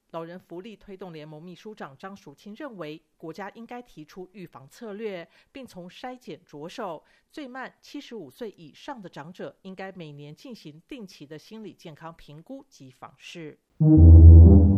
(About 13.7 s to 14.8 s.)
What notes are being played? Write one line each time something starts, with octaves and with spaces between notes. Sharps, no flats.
D#3
E2
E2
G2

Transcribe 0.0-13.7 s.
老人福利推动联盟秘书长张淑清认为，国家应该提出预防策略，并从筛检着手。最慢七十五岁以上的长者，应该每年进行定期的心理健康评估及访视。